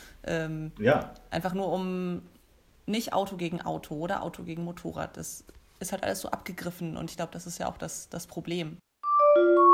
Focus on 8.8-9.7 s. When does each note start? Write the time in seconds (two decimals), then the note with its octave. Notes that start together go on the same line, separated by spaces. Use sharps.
9.03 D6
9.19 D5
9.36 F4
9.57 C#6